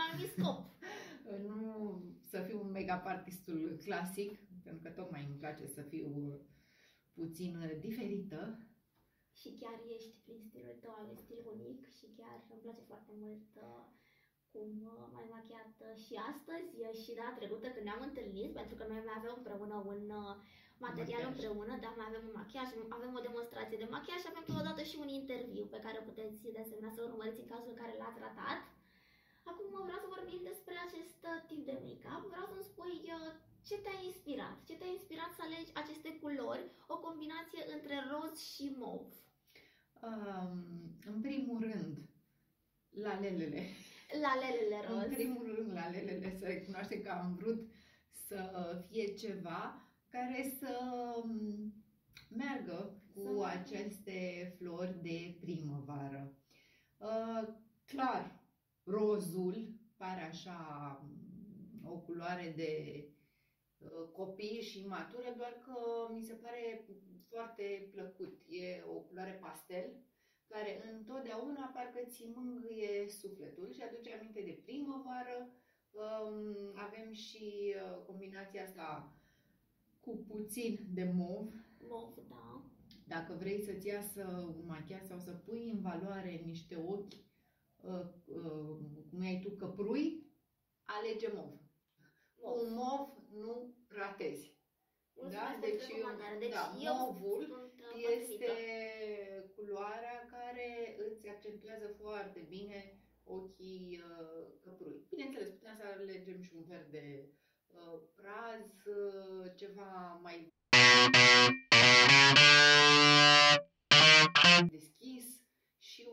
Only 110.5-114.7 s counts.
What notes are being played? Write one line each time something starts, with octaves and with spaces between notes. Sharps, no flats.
B2
B2
A#2
B2
C#3
D3
D3
D#3
F3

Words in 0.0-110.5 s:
am scop. nu să fiu un make-up artistul clasic, pentru că tocmai îmi place să fiu puțin diferită. Și chiar ești prin stilul tău, ai stil unic și chiar îmi place foarte mult uh, cum uh, m-ai machiat uh, și astăzi uh, și data trecută când ne-am întâlnit, pentru că noi mai avem împreună un uh, material machiaj. împreună, dar mai avem un machiaj, avem o demonstrație de machiaj și avem totodată și un interviu pe care puteți de asemenea să urmăriți în cazul în care l-ați ratat. Acum vreau să vorbim despre acest uh, tip de make-up. Vreau să-mi spui uh, ce te-a inspirat? Ce te-a inspirat să alegi aceste culori, o combinație între roz și mov? Um, în primul rând, lalelele. Lalelele roz. În primul rând, lalelele, să recunoaște că am vrut să fie ceva care să um, meargă cu să aceste flori de primăvară. Uh, clar, rozul pare așa um, o culoare de uh, copii și matură, doar că mi se pare foarte plăcut. E o culoare pastel care întotdeauna parcă ți mângâie sufletul și aduce aminte de primăvară. Um, avem și uh, combinația asta cu puțin de mov. Mov, da. Dacă vrei să-ți iasă un machiaj sau să pui în valoare niște ochi, uh, uh, cum ai tu, căprui, alege mov. mov. Un mov nu ratezi. Da? Deci, deci da, eu movul uh, este culoarea care îți accentuează foarte bine ochii uh, căprui. Bineînțeles, putem să alegem și un fel de Uh, praz, uh, ceva mai